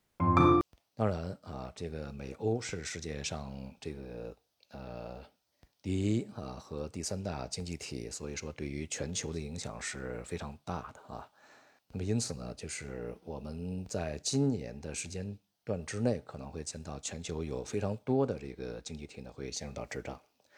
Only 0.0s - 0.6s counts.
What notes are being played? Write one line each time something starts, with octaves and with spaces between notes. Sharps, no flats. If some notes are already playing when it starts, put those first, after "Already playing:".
F2 C6
D3 F3 D6